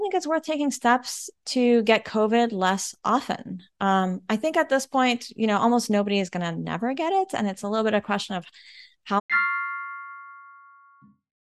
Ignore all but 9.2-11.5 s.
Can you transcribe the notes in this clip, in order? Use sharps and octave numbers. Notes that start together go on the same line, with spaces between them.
C#6 F6 A6 B6 C7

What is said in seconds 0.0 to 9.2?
think it's worth taking steps to get COVID less often. Um, I think at this point, you know, almost nobody is going to never get it. And it's a little bit a question of how